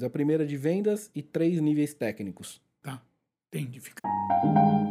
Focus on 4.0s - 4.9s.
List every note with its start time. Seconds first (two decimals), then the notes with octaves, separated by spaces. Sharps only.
4.04 G1 G#5 A#5
4.30 F5 G5
4.43 G2 D#3 G#3
4.55 F5 G5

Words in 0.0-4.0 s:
A primeira de vendas e três níveis técnicos. Tá. Tem.